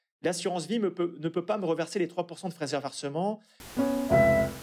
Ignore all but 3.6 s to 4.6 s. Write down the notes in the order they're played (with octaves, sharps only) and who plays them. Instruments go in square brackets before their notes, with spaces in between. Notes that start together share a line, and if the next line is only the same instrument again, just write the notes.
[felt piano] B3 C#4
[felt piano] F1 C#2 C3 [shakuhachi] E5